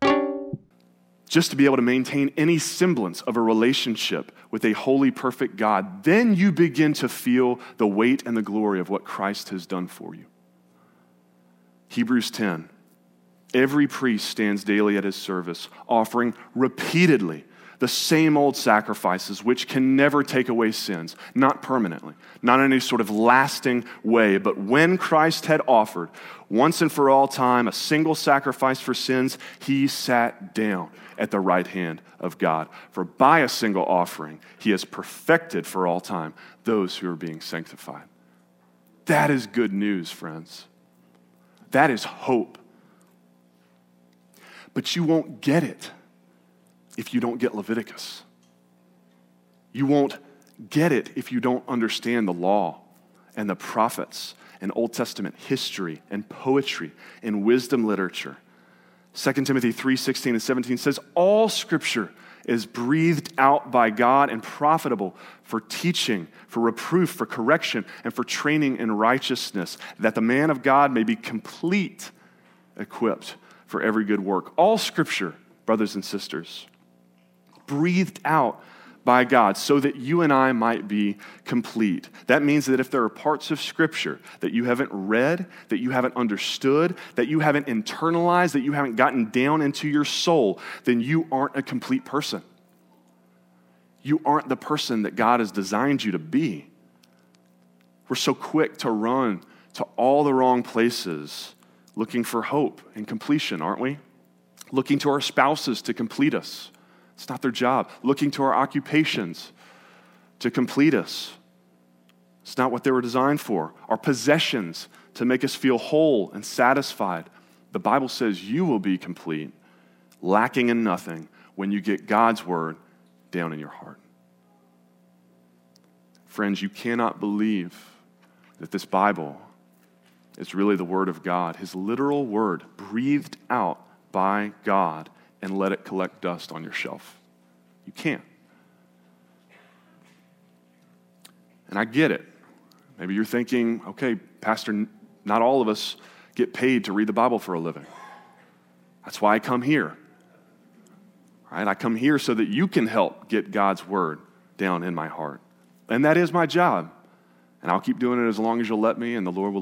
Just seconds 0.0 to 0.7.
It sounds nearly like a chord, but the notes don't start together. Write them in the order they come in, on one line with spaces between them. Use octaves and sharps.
C#4 G4 C#5 D4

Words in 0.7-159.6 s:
just to be able to maintain any semblance of a relationship with a holy, perfect God, then you begin to feel the weight and the glory of what Christ has done for you. Hebrews 10 Every priest stands daily at his service, offering repeatedly the same old sacrifices which can never take away sins, not permanently, not in any sort of lasting way. But when Christ had offered once and for all time a single sacrifice for sins, he sat down at the right hand of God. For by a single offering, he has perfected for all time those who are being sanctified. That is good news, friends. That is hope. But you won't get it if you don't get Leviticus. You won't get it if you don't understand the law and the prophets and Old Testament history and poetry and wisdom literature. 2 Timothy 3:16 and 17 says all scripture is breathed out by God and profitable for teaching, for reproof, for correction, and for training in righteousness, that the man of God may be complete, equipped for every good work. All scripture, brothers and sisters, breathed out by God so that you and I might be complete. That means that if there are parts of Scripture that you haven't read, that you haven't understood, that you haven't internalized, that you haven't gotten down into your soul, then you aren't a complete person. You aren't the person that God has designed you to be. We're so quick to run to all the wrong places looking for hope and completion, aren't we? Looking to our spouses to complete us it's not their job. Looking to our occupations to complete us. It's not what they were designed for. Our possessions to make us feel whole and satisfied. The Bible says you will be complete, lacking in nothing, when you get God's word down in your heart. Friends, you cannot believe that this Bible is really the Word of God, His literal Word, breathed out by God and let it collect dust on your shelf. You can't. And I get it. Maybe you're thinking, okay, Pastor, not all of us get paid to read the Bible for a living. That's why I come here. Right? I come here so that you can help get God's word down in my heart. And that is my job. And I'll keep doing it as long as you'll let me and the Lord will